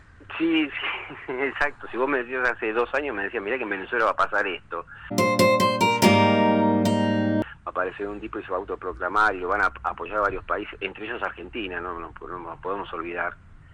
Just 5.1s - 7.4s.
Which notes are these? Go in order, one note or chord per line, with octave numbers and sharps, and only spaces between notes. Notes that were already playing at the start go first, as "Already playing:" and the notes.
Already playing: A#2 G3 D4
C5
C5
C5
A#4
G#2 D#3 G3 A#3 D#4 A#4
D#4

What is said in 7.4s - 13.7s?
aparecer un tipo y se va a autoproclamar y lo van a apoyar varios países, entre ellos Argentina, no, no, podemos olvidar